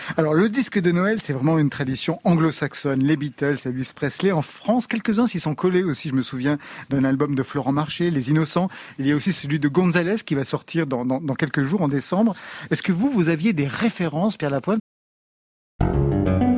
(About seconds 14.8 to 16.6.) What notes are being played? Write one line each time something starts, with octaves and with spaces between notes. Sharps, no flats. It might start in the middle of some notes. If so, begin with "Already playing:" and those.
F1
C#2
G2
F#2
B3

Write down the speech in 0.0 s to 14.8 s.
Alors, le disque de Noël, c'est vraiment une tradition anglo-saxonne. Les Beatles, Elvis Presley. En France, quelques-uns s'y sont collés aussi. Je me souviens d'un album de Florent Marché, Les Innocents. Il y a aussi celui de Gonzalez qui va sortir dans, dans, dans quelques jours en décembre. Est-ce que vous, vous aviez des références, Pierre Lapointe?